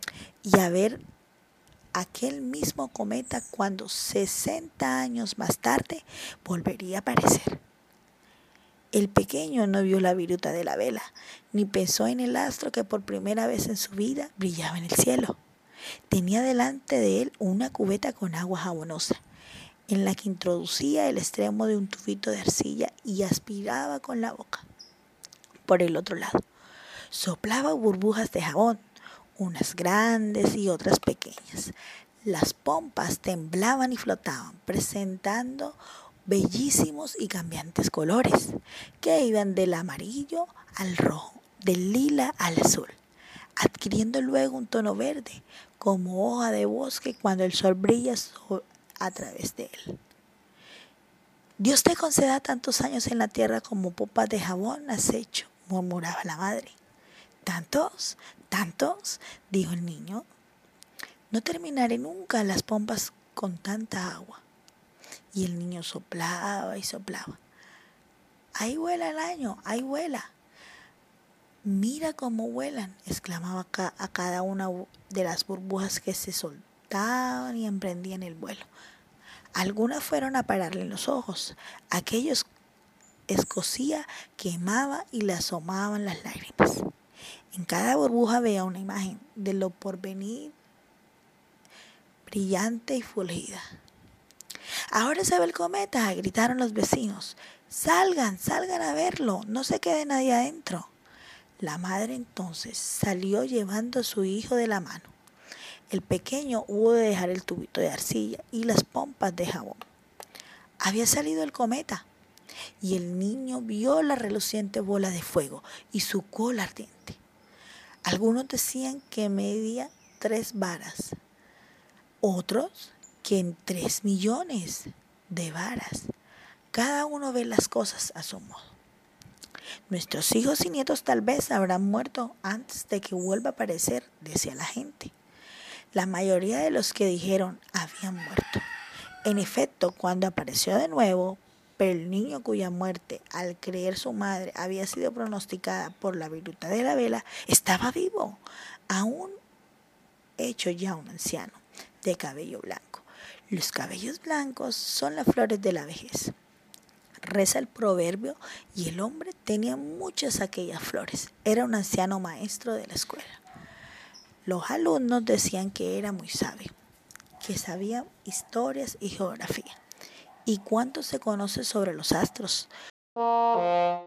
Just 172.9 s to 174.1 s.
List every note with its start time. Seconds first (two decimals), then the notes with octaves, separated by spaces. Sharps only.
173.17 A#3
173.56 F3